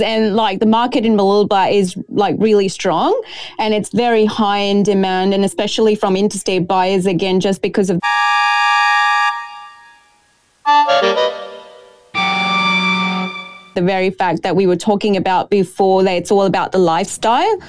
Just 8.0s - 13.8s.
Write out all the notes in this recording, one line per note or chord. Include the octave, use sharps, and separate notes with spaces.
G#5 A#5 D6
A5 D6
C#5 D5 F5
G3 A#3
B4 D#5
F#3 G4 D6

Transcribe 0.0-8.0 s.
And like the market in Mooloolaba is like really strong and it's very high in demand and especially from interstate buyers again, just because of